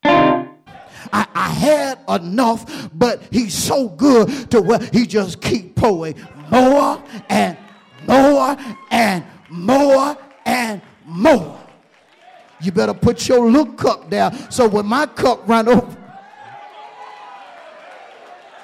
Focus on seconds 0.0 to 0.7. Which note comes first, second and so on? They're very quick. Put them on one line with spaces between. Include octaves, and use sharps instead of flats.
D4 F4 D#3 C3